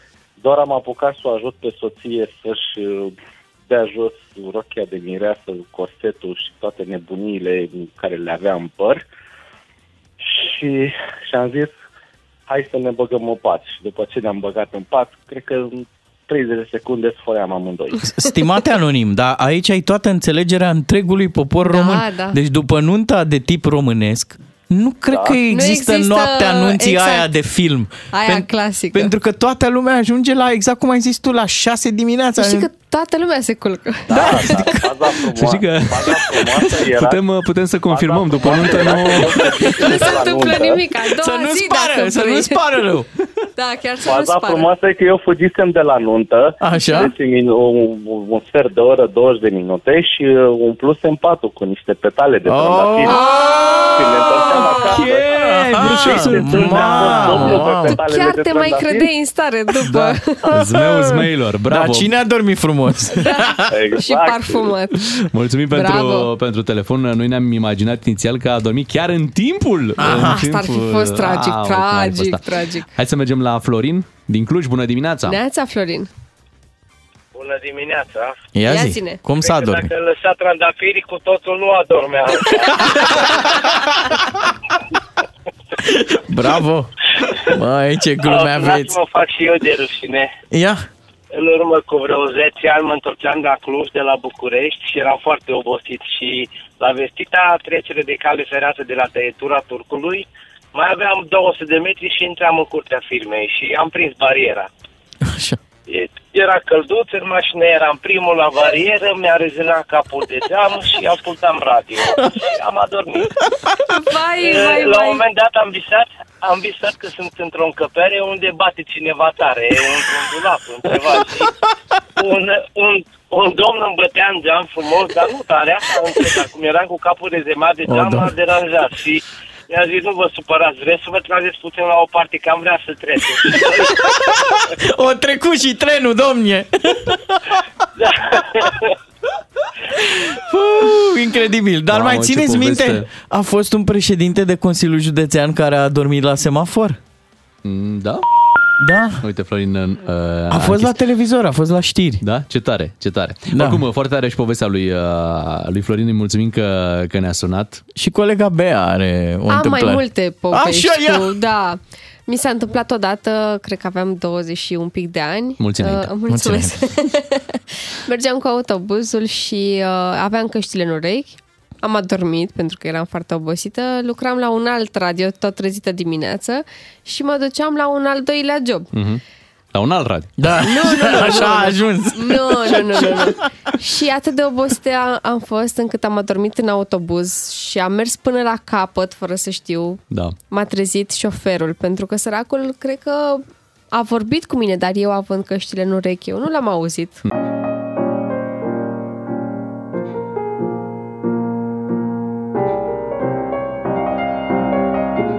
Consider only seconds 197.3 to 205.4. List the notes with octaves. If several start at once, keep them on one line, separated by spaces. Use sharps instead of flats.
A#2 G3 C#4 D#5
D#5
A#2 G3 C#4 C#5
C5
A#2 G3 C#4 A#4
A#2 G3 C#4
A#2 F3 A#3 C5
A#4
G#4
A#2 F3 A#3
A#2 F3 A#3
A#2 F3 A#3
C2 C3 G3 C4 G#4
A#4
C#5
C2 C3 G3 C4 C5
C#5
C2 C3 G3 C4 D#5
F5
D#5
F5
C2 C3 G3 C4
C#5
D#5
A#2 G#3 F5